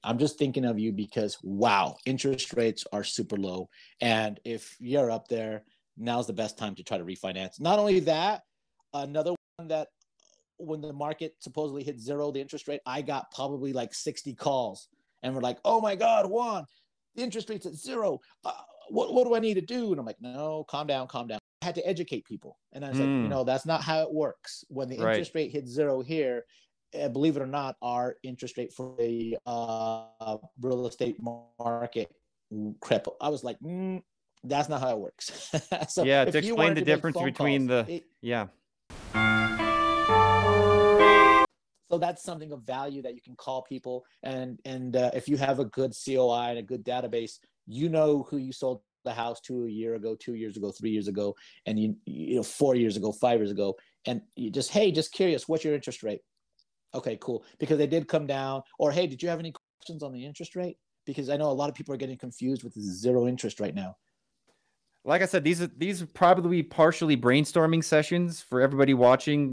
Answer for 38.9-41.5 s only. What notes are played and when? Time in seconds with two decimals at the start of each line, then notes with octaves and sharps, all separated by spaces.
39.14 A2 F5
39.59 E4 D5
40.09 G2 A4
40.42 G#3
40.99 E4 G4 C5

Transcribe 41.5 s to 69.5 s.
so that's something of value that you can call people and and uh, if you have a good coi and a good database you know who you sold the house two a year ago two years ago three years ago and you you know four years ago five years ago and you just hey just curious what's your interest rate? Okay cool. Because they did come down or hey did you have any questions on the interest rate? Because i know a lot of people are getting confused with zero interest right now. Like I said, these are these are probably partially brainstorming sessions for everybody watching.